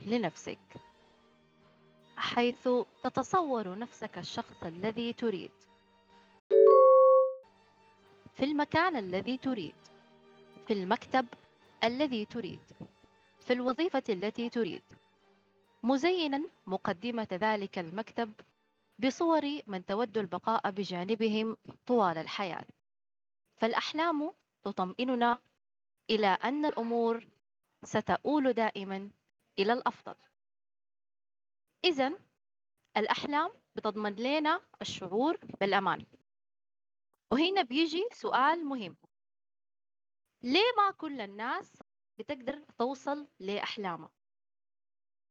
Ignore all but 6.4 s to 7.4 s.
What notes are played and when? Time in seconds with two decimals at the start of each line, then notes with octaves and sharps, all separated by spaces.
6.51 G4 A4 C#5
6.67 C5 C#6